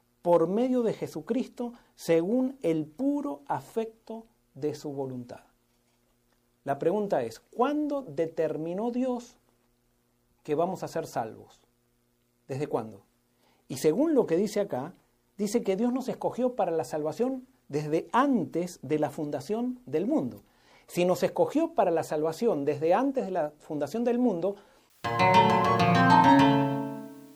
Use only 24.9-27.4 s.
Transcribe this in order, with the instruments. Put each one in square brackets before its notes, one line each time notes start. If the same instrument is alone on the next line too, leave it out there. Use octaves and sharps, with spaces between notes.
[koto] A#2 [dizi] C6
[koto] F#3
[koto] A3 [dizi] A#5
[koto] A#2 [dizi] C6
[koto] A#2 [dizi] C#6
[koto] F3
[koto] C4 [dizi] C6
[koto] D#4 [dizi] A5
[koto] C#3 [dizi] A#5
[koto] A3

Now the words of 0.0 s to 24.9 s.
por medio de Jesucristo, según el puro afecto de su voluntad. La pregunta es, ¿cuándo determinó Dios que vamos a ser salvos? ¿Desde cuándo? Y según lo que dice acá, dice que Dios nos escogió para la salvación desde antes de la fundación del mundo. Si nos escogió para la salvación desde antes de la fundación del mundo,